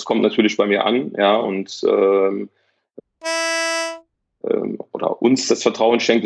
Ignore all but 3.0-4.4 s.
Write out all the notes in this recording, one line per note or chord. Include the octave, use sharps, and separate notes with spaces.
E4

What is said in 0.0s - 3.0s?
kommt natürlich bei mir an, ja, und ähm,